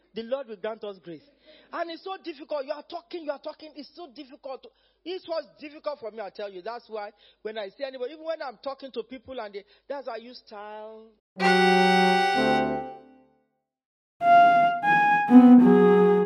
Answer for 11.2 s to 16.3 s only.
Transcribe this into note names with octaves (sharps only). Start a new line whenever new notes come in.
F#3 G4 F#5
D2 A3 C4
F5
G#5
B3 C4
F#3 G#4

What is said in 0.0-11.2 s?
The Lord will grant us grace. And it's so difficult. You are talking, you are talking. It's so difficult. It was difficult for me, I tell you. That's why when I see anybody, even when I'm talking to people and they, that's how you style.